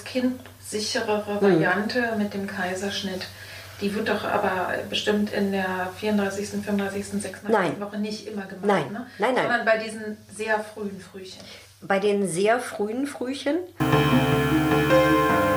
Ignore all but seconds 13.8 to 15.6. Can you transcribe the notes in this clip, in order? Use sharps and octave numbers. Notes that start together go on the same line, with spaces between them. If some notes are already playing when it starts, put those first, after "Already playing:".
Already playing: D2 C3 D#3
D2
C3
D2
D#3
D2
D#3 C5
D#3
G2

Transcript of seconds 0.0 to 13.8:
Kind sicherere mhm. Variante mhm. mit dem Kaiserschnitt, die wird doch aber bestimmt in der 34., 35., 36. Nein. Woche nicht immer gemacht. Nein. Ne? nein, nein. Sondern bei diesen sehr frühen Frühchen. Bei den sehr frühen Frühchen